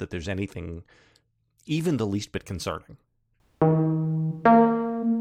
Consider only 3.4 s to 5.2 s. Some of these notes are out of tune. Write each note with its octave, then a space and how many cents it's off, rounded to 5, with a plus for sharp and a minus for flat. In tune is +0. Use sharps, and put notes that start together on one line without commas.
D#3 +35
A#3 -20